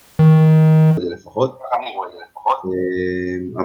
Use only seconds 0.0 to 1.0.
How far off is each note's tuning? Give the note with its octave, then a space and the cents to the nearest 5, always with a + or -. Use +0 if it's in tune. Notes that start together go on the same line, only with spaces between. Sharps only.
D#3 +20